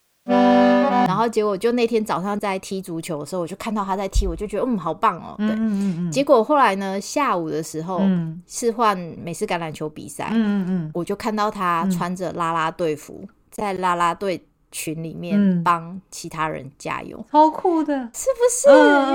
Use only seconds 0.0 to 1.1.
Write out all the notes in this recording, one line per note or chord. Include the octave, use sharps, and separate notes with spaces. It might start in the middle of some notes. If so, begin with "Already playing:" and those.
G3 B3
C#4
G3 B3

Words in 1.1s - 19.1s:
然后结果就那天早上在踢足球的时候，我就看到他在踢，我就觉得嗯，好棒哦。对。嗯嗯嗯。结果后来呢，下午的时候是换美式橄榄球比赛。嗯嗯。我就看到他穿着啦啦队服，在啦啦队。群里面帮其他人加油，超、嗯、酷的，是不是、嗯？